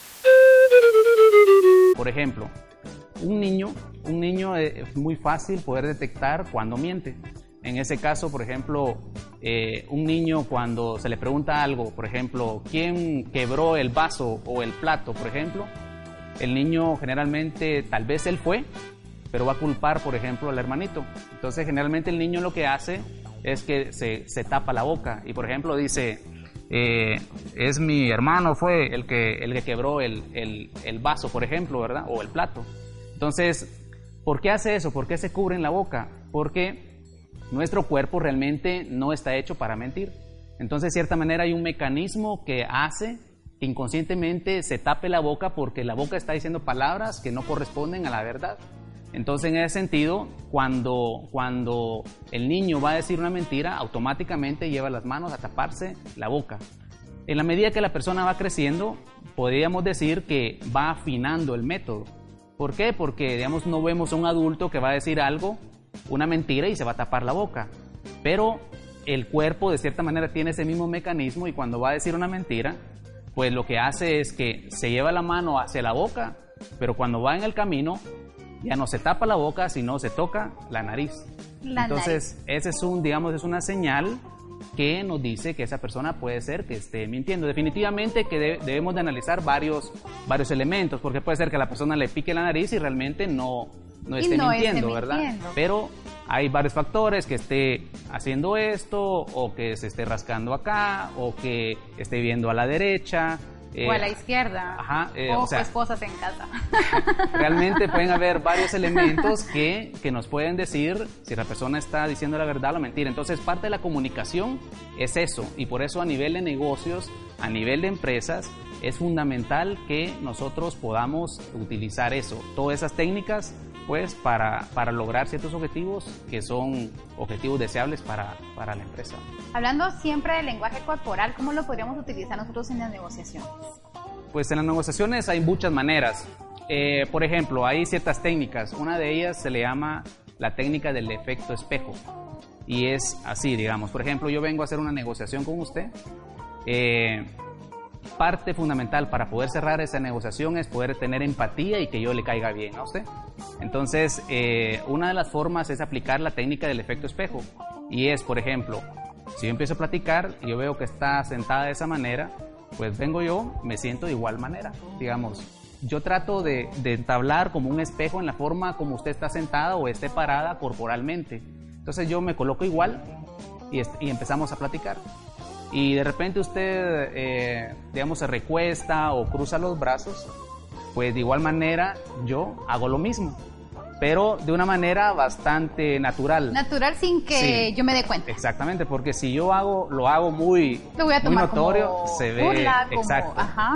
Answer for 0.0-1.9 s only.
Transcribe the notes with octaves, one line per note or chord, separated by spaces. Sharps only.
C5
B4
A#4
A4
A#4
A4
G#4
G4
F#4